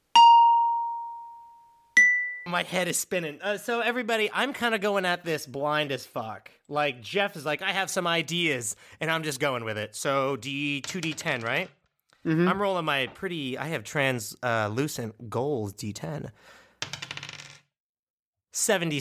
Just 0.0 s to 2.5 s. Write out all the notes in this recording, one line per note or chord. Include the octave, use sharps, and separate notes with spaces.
A#5
B6